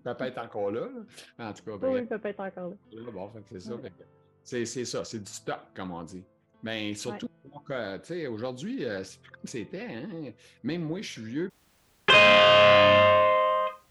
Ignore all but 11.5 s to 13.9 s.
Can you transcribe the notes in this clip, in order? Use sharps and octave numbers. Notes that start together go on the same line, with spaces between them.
C5 D#5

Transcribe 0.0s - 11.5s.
papa est encore là. là. En tout cas, Oui, bref. il peut pas être encore là. Bon, c'est ça. C'est ça, c'est du stock, comme on dit. Mais surtout, donc, euh, tu sais, aujourd'hui, euh, c'est plus comme c'était. Hein? Même moi, je suis vieux,